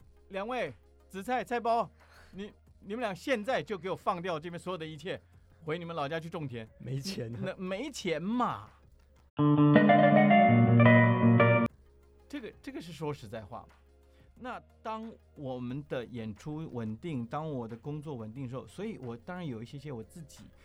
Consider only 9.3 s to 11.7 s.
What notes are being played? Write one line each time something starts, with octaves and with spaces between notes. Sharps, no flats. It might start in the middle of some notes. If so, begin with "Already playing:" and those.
D3
D3
G#3 B4 D#5
D5 F5
D3
D#5
D5 F5
G#3 D#5 F#5
F#3 D5 F5
A#2
A#2
D5
F#3 B4 D#5
F#3
A#2
A#2 A#4 D5